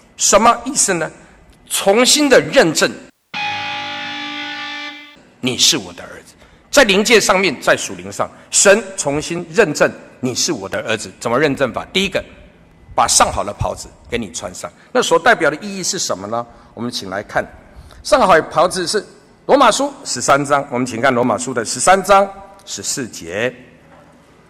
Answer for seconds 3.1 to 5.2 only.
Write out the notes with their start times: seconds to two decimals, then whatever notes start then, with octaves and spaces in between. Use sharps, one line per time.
3.35 D4 G#5